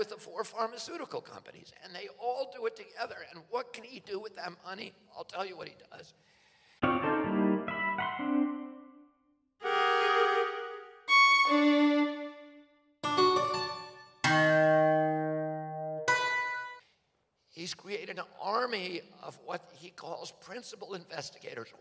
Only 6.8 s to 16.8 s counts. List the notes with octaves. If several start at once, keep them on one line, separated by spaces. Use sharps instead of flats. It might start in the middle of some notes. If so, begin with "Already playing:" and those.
C4 F4 C#5 D5
C#4 D#4 A4 C5 D5
G3 A#3 D#4 E4
E5 B5
F#5 B5 C6
C4 D4
G4 G#4 A#4 F#5
C#6
D4
D4
F#4
D5
A5
D#3
B4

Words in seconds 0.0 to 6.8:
with the four pharmaceutical companies. And they all do it together. And what can he do with that money? I'll tell you what he does.